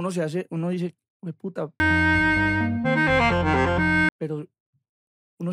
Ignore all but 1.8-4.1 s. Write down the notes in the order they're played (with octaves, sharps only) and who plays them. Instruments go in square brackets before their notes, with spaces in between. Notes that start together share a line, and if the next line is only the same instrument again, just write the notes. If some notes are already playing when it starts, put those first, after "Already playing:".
Already playing: [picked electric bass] F2 [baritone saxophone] D#4
[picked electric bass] F3
G1
G2
A#3
[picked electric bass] D#3 [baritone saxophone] C4
[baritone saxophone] D#4
[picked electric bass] F1 [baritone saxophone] C4
[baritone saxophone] A#3
[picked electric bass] F2 [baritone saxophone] F3
[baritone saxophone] D#3
[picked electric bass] F1 [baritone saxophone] C3
[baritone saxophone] F3
[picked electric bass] F3 [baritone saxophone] D#4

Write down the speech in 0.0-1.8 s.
uno se hace, uno dice, güey, puta,